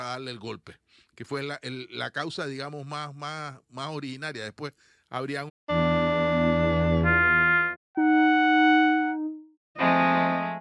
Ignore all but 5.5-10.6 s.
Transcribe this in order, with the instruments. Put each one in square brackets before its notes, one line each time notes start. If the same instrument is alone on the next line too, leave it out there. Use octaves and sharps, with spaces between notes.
[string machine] E2 [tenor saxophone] D4
[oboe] F4
[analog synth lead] D#4 [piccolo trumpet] F#5
[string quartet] F3 G#3 A3 [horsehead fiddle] C4 D#5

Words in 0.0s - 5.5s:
darle el golpe, que fue la, la causa, digamos, más, más, más originaria. Después habrían